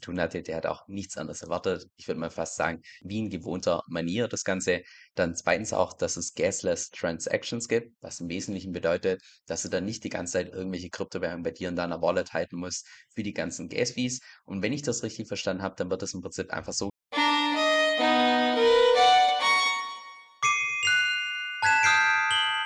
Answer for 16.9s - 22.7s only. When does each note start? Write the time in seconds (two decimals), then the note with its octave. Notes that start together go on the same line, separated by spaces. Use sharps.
17.13 D4 A#5
17.55 D#5
17.98 B3 D#4
18.55 A#4 B4
18.95 D5 F#5
19.40 A#5 C#6
20.43 D6 C7 C#7 D#7
20.83 F#6 C7 F7
21.62 A5 F#6 G#6 B6 E7
21.83 D#6 F6 G6 C7 D7
22.31 F#7 G7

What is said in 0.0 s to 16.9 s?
tun hatte, der hat auch nichts anderes erwartet. Ich würde mal fast sagen, wie in gewohnter Manier das Ganze. Dann zweitens auch, dass es gasless Transactions gibt, was im Wesentlichen bedeutet, dass du dann nicht die ganze Zeit irgendwelche Kryptowährungen bei dir in deiner Wallet halten musst für die ganzen Gas-Fees. Und wenn ich das richtig verstehe, verstanden habe, dann wird das im Prinzip einfach so